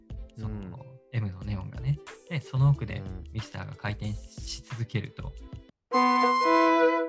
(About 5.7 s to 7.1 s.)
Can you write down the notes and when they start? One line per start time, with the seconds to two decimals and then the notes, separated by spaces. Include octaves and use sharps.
5.93 B3 C6
6.43 E4 B4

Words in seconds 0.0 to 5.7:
その、うん。M のネオンがね、で、その奥でうん。ミキサーが回転し続けると。